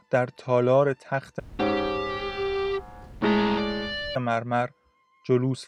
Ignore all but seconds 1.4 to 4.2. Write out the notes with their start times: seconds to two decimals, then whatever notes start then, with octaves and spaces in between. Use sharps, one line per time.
1.60 G#2 C#4 G4
3.22 C2 A2 G#3 A#5
3.58 D5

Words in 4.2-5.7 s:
مرمر جلوس